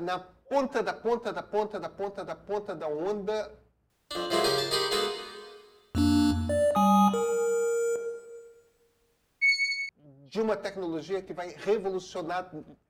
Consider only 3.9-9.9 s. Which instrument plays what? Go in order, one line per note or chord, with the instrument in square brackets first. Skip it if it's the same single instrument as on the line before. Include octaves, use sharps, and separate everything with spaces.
[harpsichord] F2 D4
A2 F3 G#3 A#3 E4 F#4
C#3 C#4 G4 A#4 G#5
A5
D#4 G4 G#4 A#4 B5 C6
G#3 A#3 B3 D#4 F#4 A4
[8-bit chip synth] F2 A#3 D4
D5
G3 G#5 D#6
A#4
[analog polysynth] C#7